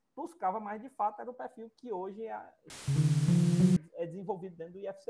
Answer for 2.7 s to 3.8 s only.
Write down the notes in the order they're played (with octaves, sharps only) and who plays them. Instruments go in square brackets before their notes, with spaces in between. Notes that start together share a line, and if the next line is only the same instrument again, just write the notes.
[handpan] C#3
D#3
F3
F#3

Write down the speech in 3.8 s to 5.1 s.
é desenvolvido dentro do IFCE.